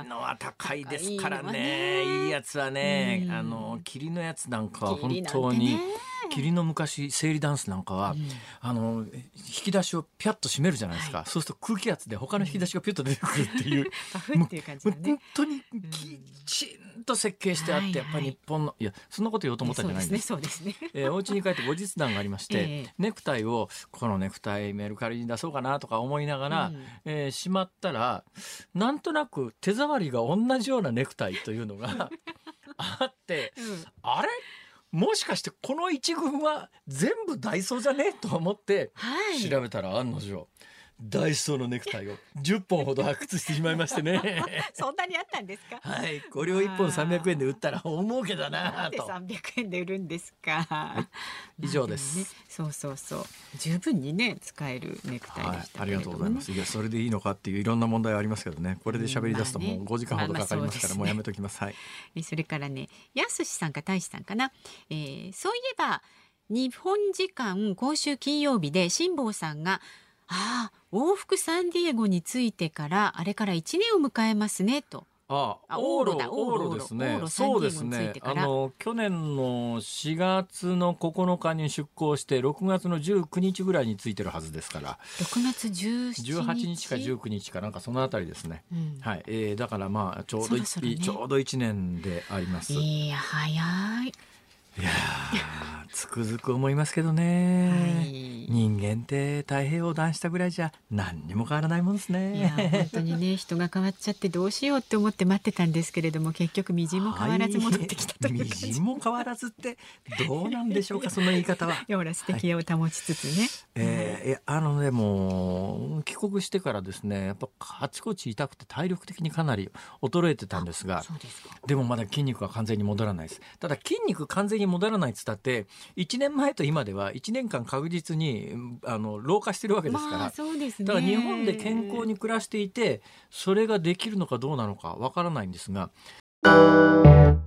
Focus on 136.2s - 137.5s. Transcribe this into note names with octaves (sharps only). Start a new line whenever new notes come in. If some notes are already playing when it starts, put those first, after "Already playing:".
G2 E3 D#4 F#6
D#2 D3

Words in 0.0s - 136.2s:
いのは高いですから高いのはね。ねいいやつはね、うん。あの霧のやつなんかは本当にね霧の昔生理ダンスなんかは、あの引き出しをピャッと閉めるじゃないですか、そうすると空気圧で他の引き出しがピュッと出てくるっていう、 パフっていう感じだね。本当にきちんと設計してあって、はいはいやっぱり日本のいやそんなこと言おうと思ったんじゃないんです。そうですねそうですね。えーお家に帰って後日談がありまして、ええ。ネクタイをこのネクタイメルカリに出そうかなとか思いながら、うん。えーしまったらなんとなく手触りが同じようなネクタイというのがあって、うん。あれ？もしかしてこの一群は全部ダイソーじゃね？と思ってはい調べたら案の定。ダイソーのネクタイを10本ほど発掘してしまいましてね。そんなにあったんですか？はい。これを1本300円で売ったら大儲けだななんでと。三百円で売るんですか？以上ですねそうそうそう。十分にね使えるネクタイはいでし、たありがけれどもね。とうございます。いや、それでいいのかっていういろんな問題はありますけどね。これで喋り出すともう5時間ほどかかりますから、もうやめときます。はい。えそれからね、やすしさんか大志さんかな。えーそういえば、日本時間今週金曜日で辛坊さんが、ああ、往復サンディエゴに着いてから、あれから1年を迎えますね、と。ああオーロだオーロですねそうですねあの、去年の4月の9日に出港して、6月の19日ぐらいについてるはずですから、6月17日？18日か19日かなんかそのあたりですね。うんはい。えー、だからまあ、ちょうどそろそろねちょうど1年であります。いや、早い。いやー、つくづく思いますけどね。はい人間って太平洋横断したぐらいじゃ何にも変わらないもんですいや、本ね。当にね、 人が変わっちゃってどうしようって思って待ってたんですけれども、結局みじんも変わらず戻ってきたという感じ。みじんも変わらずってどうなんでしょうか、 その言い方は。ほら素敵を保ちつつね。えーいやあのね、もう、帰国してからですね、やっぱあちこち痛くて体力的にかなり衰えてたんですが、そうですか。でもまだ筋肉は完全に戻らないです。ただ筋肉完全に戻らないって言ったって、1年前と今では1年間確実に、うんあの、老化してるわけですから。まあそうですね。だから日本で健康に暮らしていて、それができるのかどうなのかわからないんですが、